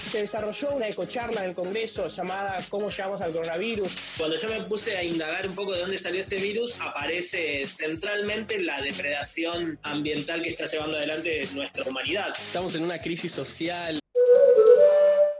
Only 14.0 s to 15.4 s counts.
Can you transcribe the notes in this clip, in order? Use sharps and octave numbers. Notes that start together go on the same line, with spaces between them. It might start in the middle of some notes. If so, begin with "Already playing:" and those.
B4
B4
C#5
B4
A4
B4
D5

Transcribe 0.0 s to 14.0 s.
Se desarrolló una ecocharla en el Congreso llamada ¿Cómo llegamos al coronavirus? Cuando yo me puse a indagar un poco de dónde salió ese virus, aparece centralmente la depredación ambiental que está llevando adelante nuestra humanidad. Estamos en una crisis social,